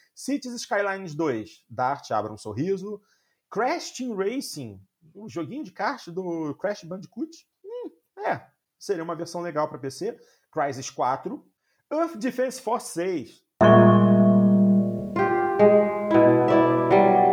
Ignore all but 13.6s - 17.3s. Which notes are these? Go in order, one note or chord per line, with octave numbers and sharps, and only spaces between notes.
A#2 G3 G#3 E5 C#6
F4 G4
G#3
B2 E4
E4 D5 E5
F#3 G3